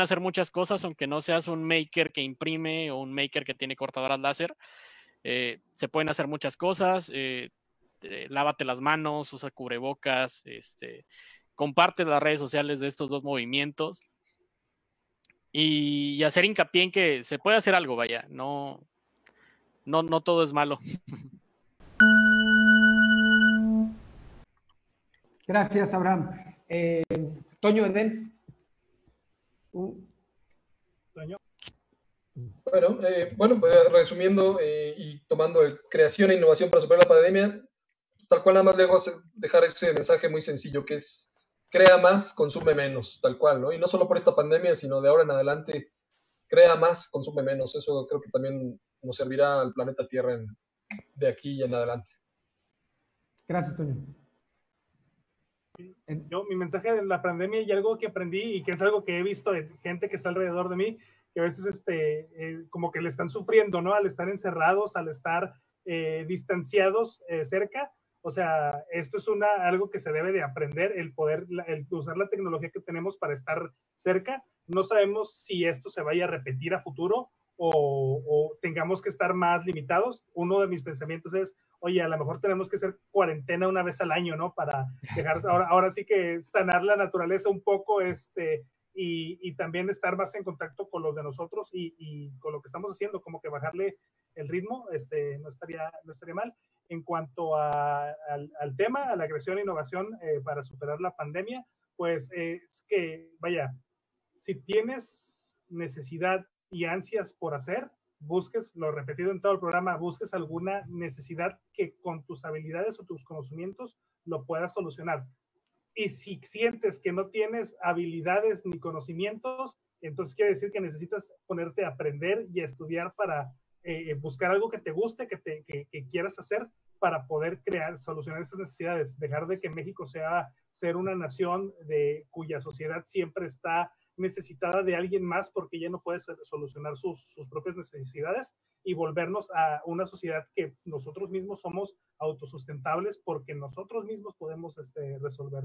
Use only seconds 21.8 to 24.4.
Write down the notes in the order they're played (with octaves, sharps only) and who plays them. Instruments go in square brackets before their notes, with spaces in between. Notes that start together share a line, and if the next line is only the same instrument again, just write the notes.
[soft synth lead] A3 [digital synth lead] F#6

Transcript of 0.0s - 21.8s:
hacer muchas cosas, aunque no seas un maker que imprime o un maker que tiene cortadoras láser. Eh, se pueden hacer muchas cosas. Eh, lávate las manos, usa cubrebocas, este, comparte las redes sociales de estos dos movimientos y, y, hacer hincapié en que se puede hacer algo, vaya, no, no, no todo es malo.